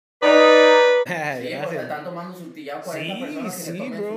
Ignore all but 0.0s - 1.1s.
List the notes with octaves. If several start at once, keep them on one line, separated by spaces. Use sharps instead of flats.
D#4 B4 D5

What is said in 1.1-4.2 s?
sí, porque están tomando su ya 40 sí, personas que sí, se tomen bro.